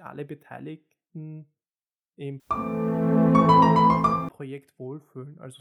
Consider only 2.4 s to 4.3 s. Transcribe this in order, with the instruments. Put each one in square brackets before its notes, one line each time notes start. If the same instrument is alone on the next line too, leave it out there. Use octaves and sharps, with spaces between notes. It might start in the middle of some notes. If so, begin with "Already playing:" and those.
[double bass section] E3 A3 C4 [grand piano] D6
[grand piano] C#6
B5
A#5
B5
C6
D6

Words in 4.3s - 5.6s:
Projekt wohlfühlen? Also